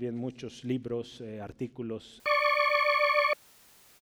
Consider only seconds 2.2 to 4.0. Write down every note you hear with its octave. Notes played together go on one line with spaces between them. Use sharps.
D5 C#6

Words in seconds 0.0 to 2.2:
bien muchos libros, eh, artículos,